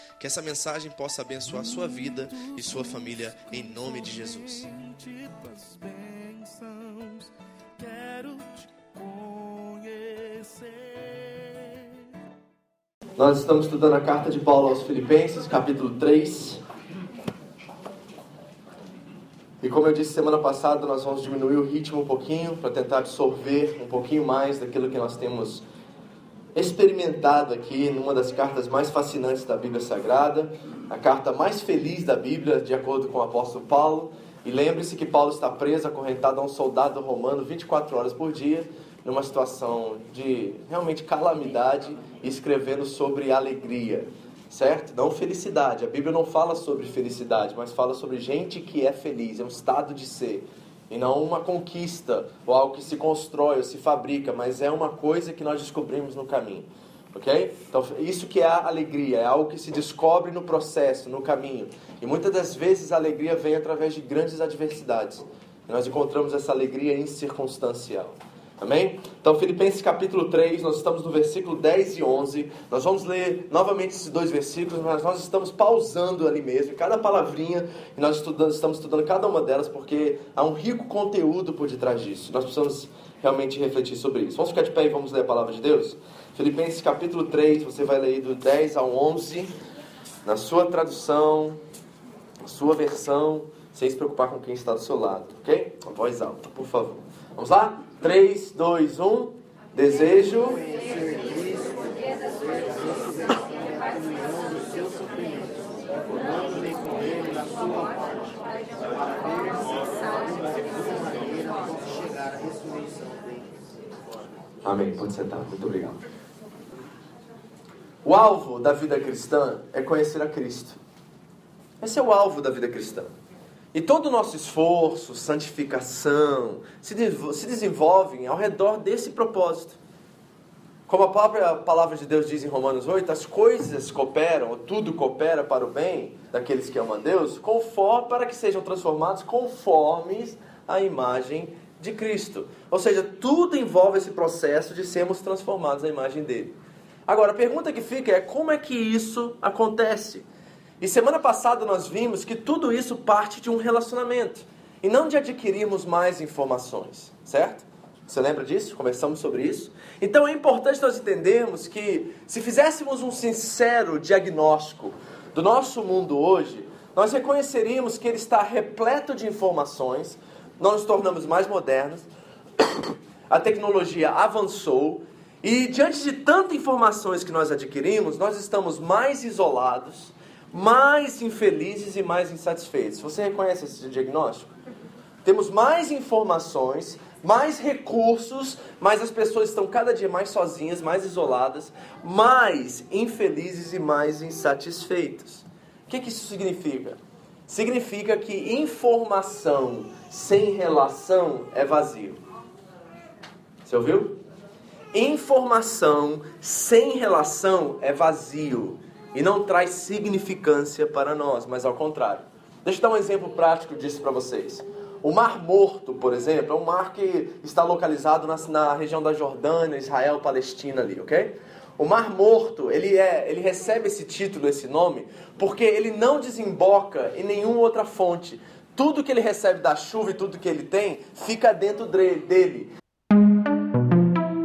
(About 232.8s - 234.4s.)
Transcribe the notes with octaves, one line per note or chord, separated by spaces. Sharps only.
G#3
D4
B2
F3
E4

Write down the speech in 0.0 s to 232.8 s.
Que essa mensagem possa abençoar sua vida e sua família em nome de Jesus. Nós estamos estudando a carta de Paulo aos Filipenses, capítulo 3. E como eu disse semana passada, nós vamos diminuir o ritmo um pouquinho para tentar absorver um pouquinho mais daquilo que nós temos experimentado aqui numa das cartas mais fascinantes da Bíblia Sagrada, a carta mais feliz da Bíblia, de acordo com o apóstolo Paulo. E lembre-se que Paulo está preso, acorrentado a um soldado romano 24 horas por dia, numa situação de realmente calamidade, escrevendo sobre alegria certo? Não felicidade. A Bíblia não fala sobre felicidade, mas fala sobre gente que é feliz, é um estado de ser. E não uma conquista, ou algo que se constrói ou se fabrica, mas é uma coisa que nós descobrimos no caminho. Ok? Então, isso que é a alegria, é algo que se descobre no processo, no caminho. E muitas das vezes a alegria vem através de grandes adversidades. E nós encontramos essa alegria incircunstancial. Amém? Então, Filipenses capítulo 3, nós estamos no versículo 10 e 11. Nós vamos ler novamente esses dois versículos, mas nós estamos pausando ali mesmo, cada palavrinha, e nós estudando, estamos estudando cada uma delas, porque há um rico conteúdo por detrás disso. Nós precisamos realmente refletir sobre isso. Vamos ficar de pé e vamos ler a palavra de Deus? Filipenses capítulo 3, você vai ler do 10 ao 11, na sua tradução, na sua versão, sem se preocupar com quem está do seu lado, ok? A voz alta, por favor. Vamos lá? 3, 2, 1. Desejo. Amém. Pode sentar. Muito obrigado. O alvo da vida cristã é conhecer a Cristo. Esse é o alvo da vida cristã. E todo o nosso esforço, santificação, se, se desenvolvem ao redor desse propósito. Como a própria palavra de Deus diz em Romanos 8, as coisas cooperam, ou tudo coopera para o bem daqueles que amam a Deus, conforme, para que sejam transformados conformes à imagem de Cristo. Ou seja, tudo envolve esse processo de sermos transformados à imagem dele. Agora, a pergunta que fica é como é que isso acontece? E semana passada nós vimos que tudo isso parte de um relacionamento e não de adquirirmos mais informações, certo? Você lembra disso? Conversamos sobre isso. Então é importante nós entendermos que se fizéssemos um sincero diagnóstico do nosso mundo hoje, nós reconheceríamos que ele está repleto de informações, nós nos tornamos mais modernos, a tecnologia avançou e diante de tantas informações que nós adquirimos, nós estamos mais isolados mais infelizes e mais insatisfeitos. Você reconhece esse diagnóstico? Temos mais informações, mais recursos, mas as pessoas estão cada dia mais sozinhas, mais isoladas, mais infelizes e mais insatisfeitos. O que, que isso significa? Significa que informação sem relação é vazio. Você ouviu? Informação sem relação é vazio e não traz significância para nós, mas ao contrário. Deixa eu dar um exemplo prático disso para vocês. O Mar Morto, por exemplo, é um mar que está localizado na, na região da Jordânia, Israel, Palestina ali, ok? O Mar Morto, ele, é, ele recebe esse título, esse nome, porque ele não desemboca em nenhuma outra fonte, tudo que ele recebe da chuva e tudo que ele tem fica dentro dele.